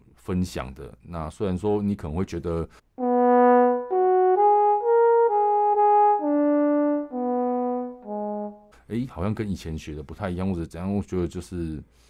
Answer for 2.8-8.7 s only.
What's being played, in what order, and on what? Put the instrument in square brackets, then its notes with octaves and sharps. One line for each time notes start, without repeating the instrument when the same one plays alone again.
[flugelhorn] B3
F#4
G#4
A#4
G#4
G#4
D4
B3
G#3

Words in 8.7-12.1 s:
哎，好像跟以前学的不太一样，或者怎样，我觉得就是